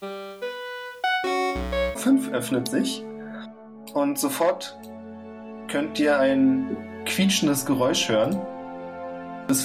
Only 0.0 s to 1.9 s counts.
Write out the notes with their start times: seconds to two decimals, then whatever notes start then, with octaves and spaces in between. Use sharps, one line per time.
0.02 G3
0.42 B4
1.04 F#5
1.24 C#4 F#4 F#5
1.55 B1
1.72 C#5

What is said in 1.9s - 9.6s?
5 öffnet sich. Und sofort könnt ihr ein quietschendes Geräusch hören. Es